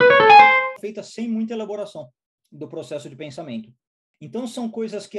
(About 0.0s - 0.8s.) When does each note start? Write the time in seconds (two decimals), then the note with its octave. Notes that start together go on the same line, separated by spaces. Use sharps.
0.01 B4
0.10 C#5
0.20 A4
0.30 G#5
0.39 C5